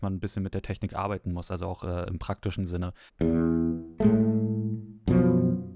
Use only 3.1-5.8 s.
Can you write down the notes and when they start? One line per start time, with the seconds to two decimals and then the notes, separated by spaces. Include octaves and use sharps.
3.21 E2
4.00 A2 G#3 A3
5.08 F#2 B2 F3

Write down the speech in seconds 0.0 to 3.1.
man ein bisschen mit der Technik arbeiten muss, also auch äh, im praktischen Sinne.